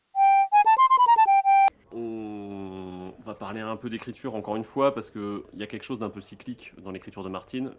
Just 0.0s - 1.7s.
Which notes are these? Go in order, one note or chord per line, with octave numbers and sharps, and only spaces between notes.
G5
G#5
A5
C6
C6
B5
A#5
A5
G5
G5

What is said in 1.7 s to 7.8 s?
On va parler un peu d'écriture encore une fois parce qu'il y a quelque chose d'un peu cyclique dans l'écriture de Martine.